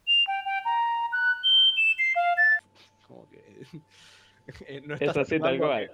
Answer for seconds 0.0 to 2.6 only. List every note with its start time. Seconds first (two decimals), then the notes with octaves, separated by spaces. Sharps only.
0.08 F7
0.27 G5
0.45 G5
0.65 A#5
1.12 F#6
1.44 G7
1.77 E7
1.99 C7
2.16 F5
2.37 A6